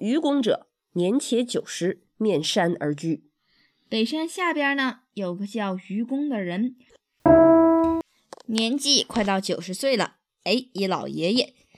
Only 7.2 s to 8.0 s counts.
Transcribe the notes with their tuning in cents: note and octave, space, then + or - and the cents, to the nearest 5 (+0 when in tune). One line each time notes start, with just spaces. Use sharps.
E4 -10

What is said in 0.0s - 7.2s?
愚公者，年且九十，面山而居。北山下边呢，有个叫愚公的人，